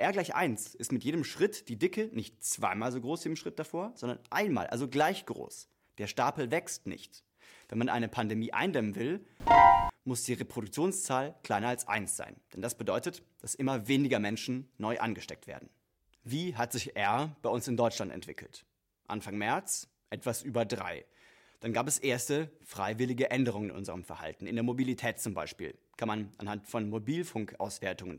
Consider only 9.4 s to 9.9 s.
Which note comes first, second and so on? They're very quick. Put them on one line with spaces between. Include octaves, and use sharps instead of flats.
A#5 F5 B5 G5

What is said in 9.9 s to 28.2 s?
muss die Reproduktionszahl kleiner als 1 sein. Denn das bedeutet, dass immer weniger Menschen neu angesteckt werden. Wie hat sich R bei uns in Deutschland entwickelt? Anfang März etwas über drei. Dann gab es erste freiwillige Änderungen in unserem Verhalten. In der Mobilität zum Beispiel kann man anhand von Mobilfunkauswertungen